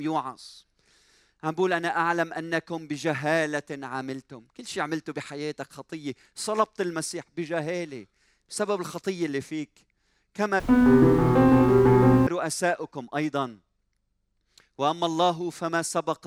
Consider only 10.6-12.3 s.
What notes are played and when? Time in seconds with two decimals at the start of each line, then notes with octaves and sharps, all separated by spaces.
10.69 B3
10.86 C3
11.02 E3
11.18 B2
11.35 C4
11.51 B2
11.68 G3
11.85 B2
12.02 C4